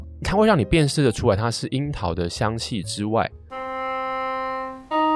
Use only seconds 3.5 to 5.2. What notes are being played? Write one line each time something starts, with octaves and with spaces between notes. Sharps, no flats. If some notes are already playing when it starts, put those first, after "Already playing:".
C4
D#4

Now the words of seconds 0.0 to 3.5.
它会让你辨识的出来它是樱桃的香气之外，